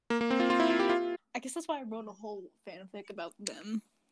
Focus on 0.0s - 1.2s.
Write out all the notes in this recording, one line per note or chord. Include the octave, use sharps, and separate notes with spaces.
A#3
A#3
C4
F4
F4
E4
F4
G4
F4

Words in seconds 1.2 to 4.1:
I guess that's why I wrote a whole fanfic about them.